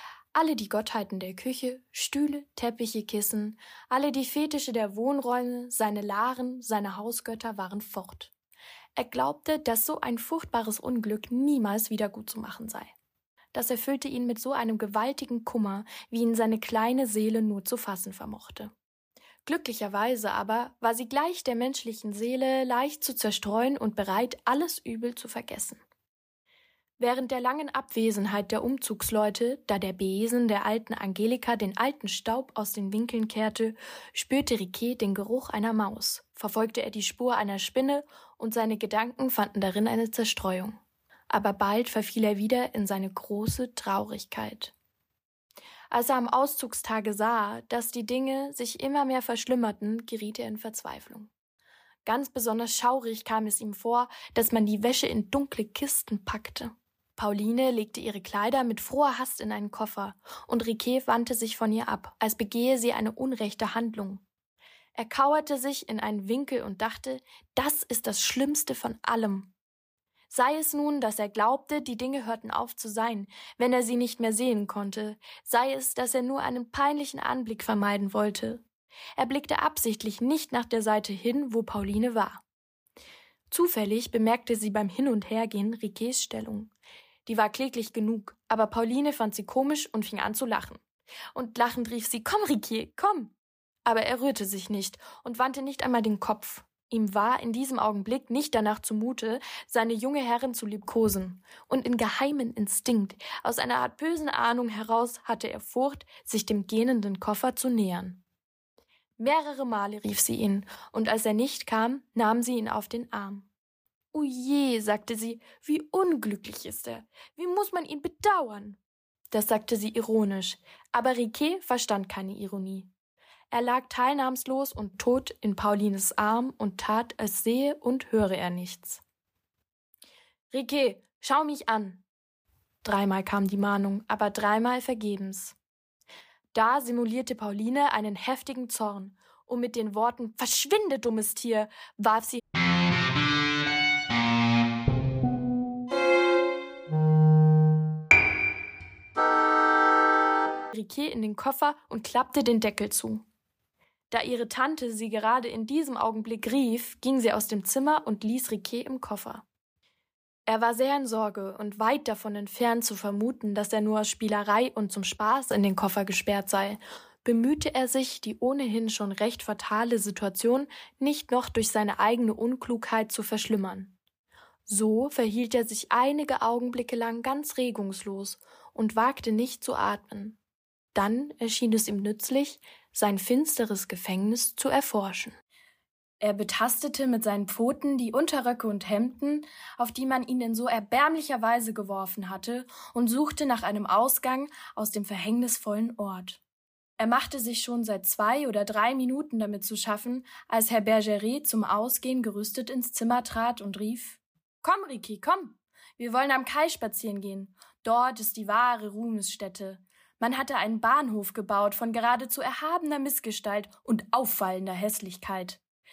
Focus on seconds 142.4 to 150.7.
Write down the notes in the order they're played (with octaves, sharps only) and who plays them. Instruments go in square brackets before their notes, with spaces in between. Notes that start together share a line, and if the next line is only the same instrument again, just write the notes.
[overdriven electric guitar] F2
C3
D3
F#5
A#2
[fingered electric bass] C3
B3
[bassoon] C#4 [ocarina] F4 [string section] C5
[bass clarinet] D#3
[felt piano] D7
[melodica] B3 D#4 G4 A4